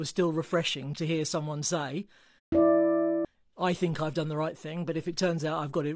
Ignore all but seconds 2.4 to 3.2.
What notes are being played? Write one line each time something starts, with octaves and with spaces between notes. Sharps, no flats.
E4 D5